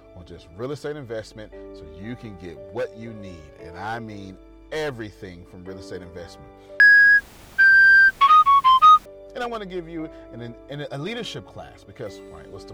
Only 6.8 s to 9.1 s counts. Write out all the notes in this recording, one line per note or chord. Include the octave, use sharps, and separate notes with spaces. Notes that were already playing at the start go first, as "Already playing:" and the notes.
Already playing: G#6
G6
C#6
D#6
C#6
C6
D#6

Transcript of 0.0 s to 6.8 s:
on just real estate investment so you can get what you need. And I mean everything from real estate investment.